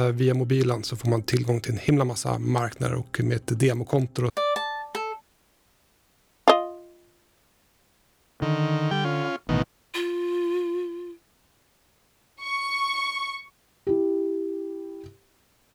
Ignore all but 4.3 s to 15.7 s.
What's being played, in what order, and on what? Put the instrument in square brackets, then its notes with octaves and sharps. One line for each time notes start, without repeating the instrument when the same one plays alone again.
[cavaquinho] D5
A5
A4
[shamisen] F4 D#5
[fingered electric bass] D3 [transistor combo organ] D#3
[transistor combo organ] G3 G5
C#4 F4
[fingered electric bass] A1 [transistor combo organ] B2 D#3
[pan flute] F4
[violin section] C#6
[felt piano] E4 G4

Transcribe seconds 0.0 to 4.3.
via mobilen så får man tillgång till en himla massa marknader och med ett demokonto